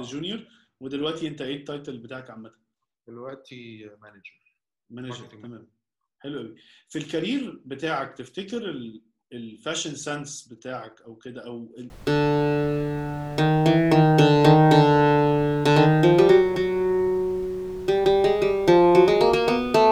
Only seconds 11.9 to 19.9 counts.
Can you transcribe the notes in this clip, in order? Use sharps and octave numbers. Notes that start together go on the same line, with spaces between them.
D3
D#3
E3
D#3
D3
D#3
D3
D3
D#3
F3
G3
F#3
F#3
G3
G3
G#3
G3
F3
F#3
G#3
A#3
A#3
B3
A3